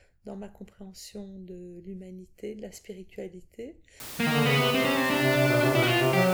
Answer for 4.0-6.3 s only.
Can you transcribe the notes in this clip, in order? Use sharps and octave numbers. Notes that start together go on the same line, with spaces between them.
A#3
D#3
D3
C#3 B3
C3
C3 C4
C#4
C4
D4
C3
C3
B2
C3
B2 E4
F#4
F4
C3
F#3 G4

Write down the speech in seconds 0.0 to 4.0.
dans ma compréhension de l'humanité, de la spiritualité,